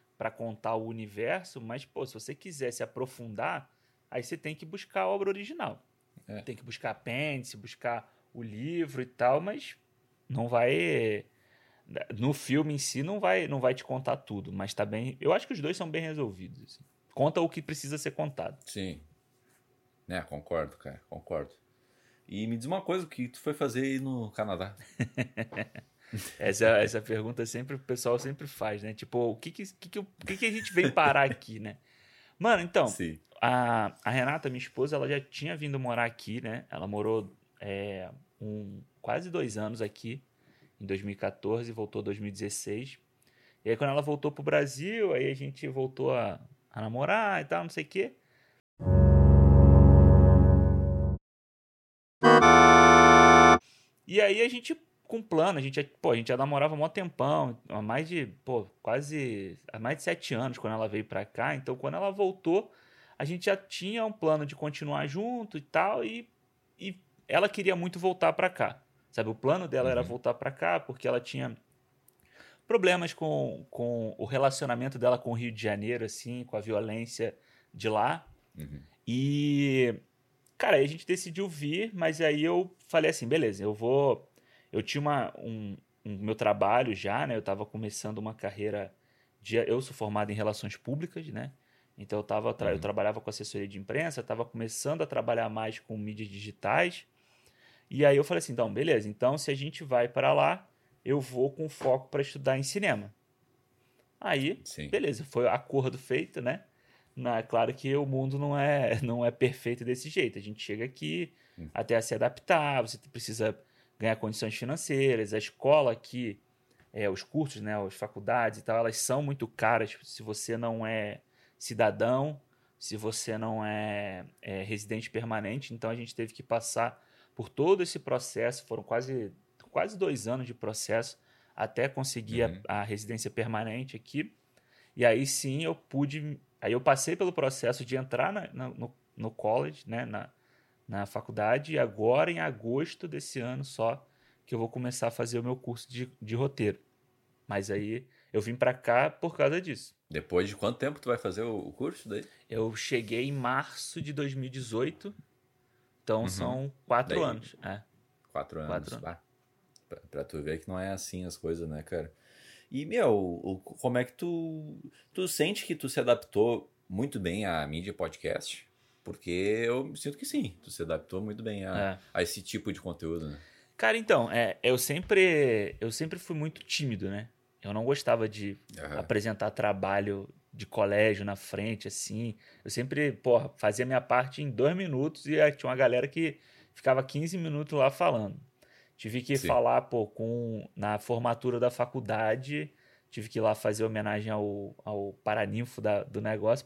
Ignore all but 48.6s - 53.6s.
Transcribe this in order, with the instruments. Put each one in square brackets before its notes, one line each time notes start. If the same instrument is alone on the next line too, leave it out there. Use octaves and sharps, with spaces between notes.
[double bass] C#2 F#2
[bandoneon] D#3 A#3 B3 F#4 B5 G6
E2 F4 A4 F#5 D6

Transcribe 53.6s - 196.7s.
E aí a gente, com plano, a gente, pô, a gente já namorava há um tempão, há mais de, pô, quase, há mais de sete anos quando ela veio pra cá. Então, quando ela voltou, a gente já tinha um plano de continuar junto e tal, e, e ela queria muito voltar para cá. Sabe, o plano dela uhum. era voltar para cá porque ela tinha problemas com, com o relacionamento dela com o Rio de Janeiro, assim, com a violência de lá. Uhum. E, cara, aí a gente decidiu vir, mas aí eu falei assim, beleza, eu vou... Eu tinha uma, um, um meu trabalho já, né? Eu estava começando uma carreira de... Eu sou formado em relações públicas, né? Então eu, tava, uhum. eu trabalhava com assessoria de imprensa, estava começando a trabalhar mais com mídias digitais. E aí eu falei assim, então, beleza, então se a gente vai para lá, eu vou com foco para estudar em cinema. Aí, Sim. beleza, foi acordo feito, né? Na, claro que o mundo não é, não é perfeito desse jeito. A gente chega aqui hum. até a se adaptar, você precisa ganhar condições financeiras. A escola aqui, é, os cursos, né, as faculdades e tal, elas são muito caras se você não é cidadão, se você não é, é residente permanente. Então a gente teve que passar por todo esse processo, foram quase, quase dois anos de processo até conseguir uhum. a, a, residência permanente aqui. E aí sim eu pude. Aí eu passei pelo processo de entrar na, na, no, no college, né, na, na faculdade, e agora em agosto desse ano só que eu vou começar a fazer o meu curso de, de roteiro. Mas aí eu vim para cá por causa disso. Depois de quanto tempo tu vai fazer o, curso daí? Eu cheguei em março de 2018 então uhum. são quatro Daí, anos. É. Quatro anos. Quatro anos. pra, pra, tu ver que não é assim as coisas, né, cara? E, meu, o, como é que tu. Tu sente que tu se adaptou muito bem à mídia podcast? Porque eu sinto que sim, tu se adaptou muito bem a, é. a esse tipo de conteúdo, né? Cara, então, é, eu sempre eu sempre fui muito tímido, né? Eu não gostava de uhum. apresentar trabalho de colégio na frente, assim. Eu sempre, porra, fazia minha parte em dois minutos e tinha uma galera que ficava 15 minutos lá falando. Tive que Sim. falar, pô, com, na formatura da faculdade, tive que ir lá fazer homenagem ao, ao paraninfo da, do negócio.